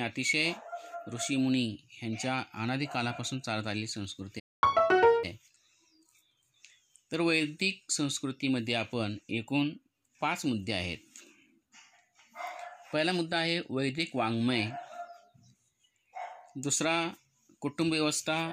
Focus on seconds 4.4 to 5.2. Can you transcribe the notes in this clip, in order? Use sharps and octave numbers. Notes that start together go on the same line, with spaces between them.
C#6
E5
F#4
A#4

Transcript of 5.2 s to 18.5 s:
आहे. तर वैदिक संस्कृतीमध्ये आपण एकूण पाच मुद्दे आहेत. पहिला मुद्दा आहे वैदिक वाङ्मय. दुसरा कुटुंब व्यवस्था